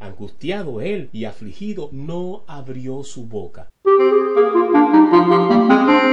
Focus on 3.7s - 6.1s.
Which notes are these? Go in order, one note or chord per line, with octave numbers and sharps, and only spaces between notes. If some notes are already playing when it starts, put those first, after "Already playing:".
G4
C4
G#4
A#3 G#4
A#3 F4
A#3 D4
G3 D#4
F3 F4
F3 G4
G3 A#3
G#3 C4
C4 D4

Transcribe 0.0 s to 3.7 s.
Angustiado él y afligido, no abrió su boca.